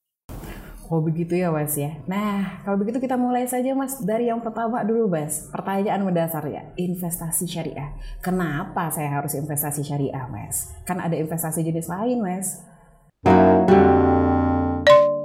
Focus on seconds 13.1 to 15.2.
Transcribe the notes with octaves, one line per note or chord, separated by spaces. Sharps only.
F#2 F#3 A#3 D#4 E4 F#4
F2 D3 G3 F#4 G4
D5 C6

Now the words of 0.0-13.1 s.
Oh begitu ya Mas ya. Nah kalau begitu kita mulai saja Mas dari yang pertama dulu Mas. Pertanyaan mendasar ya, investasi syariah. Kenapa saya harus investasi syariah Mas? Kan ada investasi jenis lain Mas.